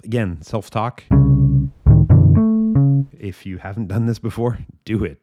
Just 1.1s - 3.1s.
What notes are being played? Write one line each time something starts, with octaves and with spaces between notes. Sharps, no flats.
C2 C#3
C#2 A2 D#3
F#2 B2 D3 E3
A3
C#3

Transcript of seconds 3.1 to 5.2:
If you haven't done this before, do it.